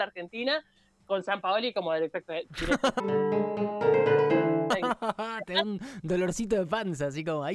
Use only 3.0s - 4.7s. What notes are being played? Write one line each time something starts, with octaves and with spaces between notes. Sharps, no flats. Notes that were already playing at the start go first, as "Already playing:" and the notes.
Already playing: G3 A4
D3
G#3
G#3
D3 A#4
C5
D3 B4
B4
E3 C5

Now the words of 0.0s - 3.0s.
Argentina con San Paoli como director,